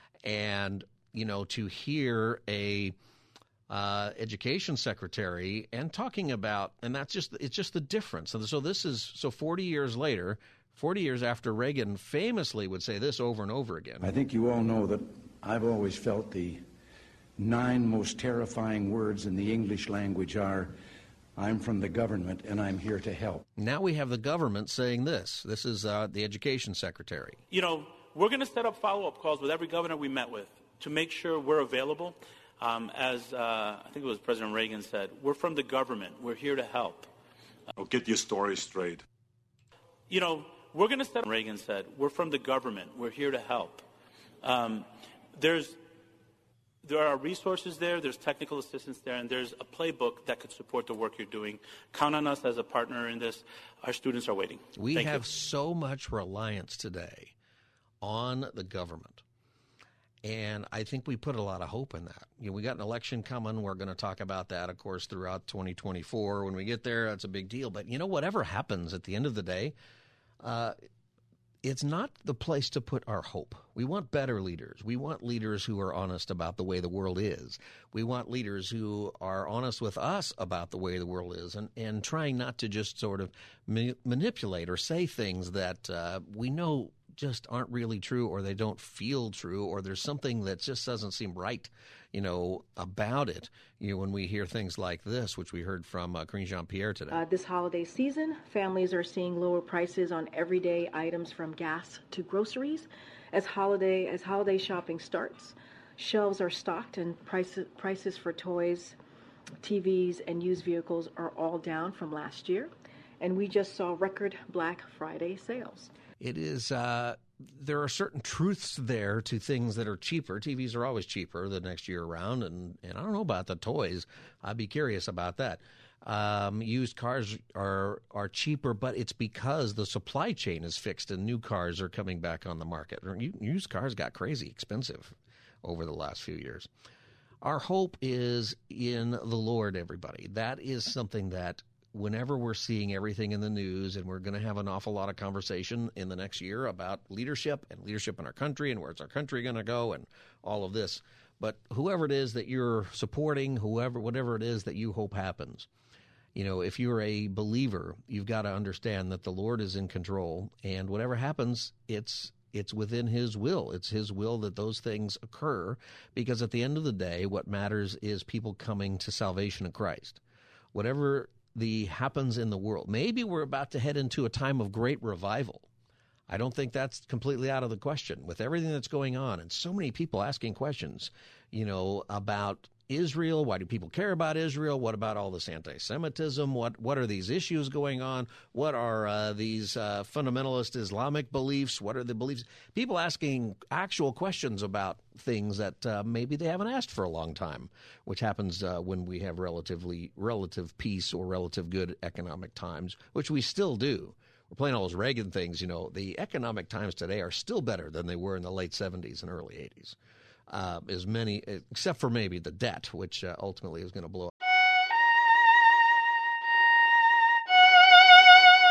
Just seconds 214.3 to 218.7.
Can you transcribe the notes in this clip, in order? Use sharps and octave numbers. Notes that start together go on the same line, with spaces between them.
F#5
A#5
A#5
F#5